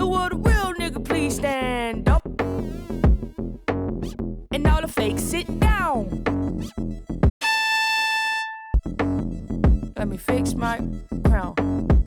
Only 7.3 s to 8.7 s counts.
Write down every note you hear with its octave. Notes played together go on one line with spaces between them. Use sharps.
A5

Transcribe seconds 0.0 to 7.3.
It would a real nigga please stand up? And all the fakes sit down.